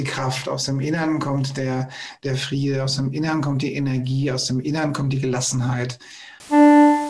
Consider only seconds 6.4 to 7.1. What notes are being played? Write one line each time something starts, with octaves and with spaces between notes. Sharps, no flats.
D4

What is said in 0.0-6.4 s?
Kraft, aus dem Innern kommt der, der Friede, aus dem Innern kommt die Energie, aus dem Innern kommt die Gelassenheit.